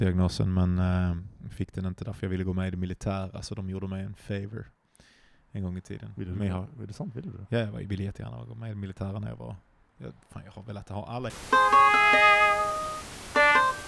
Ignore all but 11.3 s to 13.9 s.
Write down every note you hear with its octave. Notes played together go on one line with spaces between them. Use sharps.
G#4 C5
C#5
E5
D#5
D4 D5
C5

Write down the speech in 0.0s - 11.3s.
diagnosen men äh, fick den inte därför jag ville gå med i det militära. Alltså de gjorde mig en favor en gång i tiden. Vill du, Men jag, Är det sant? Vill du det? ja, jag var- ville jättegärna gå med i det militära när jag var... Jag, fan, jag har velat ha alla